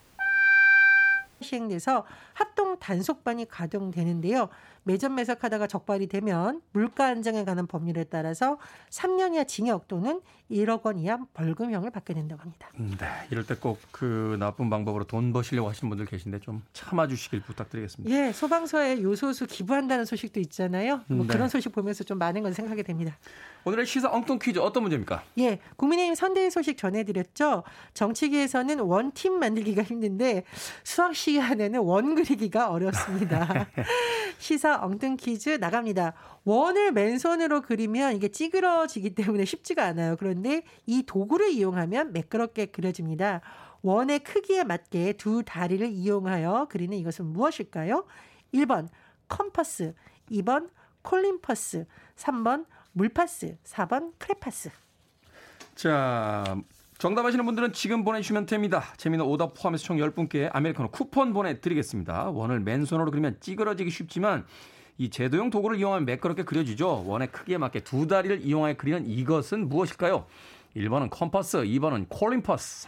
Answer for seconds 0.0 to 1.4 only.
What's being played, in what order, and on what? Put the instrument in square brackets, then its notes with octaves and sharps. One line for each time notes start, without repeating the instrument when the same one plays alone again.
[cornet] G5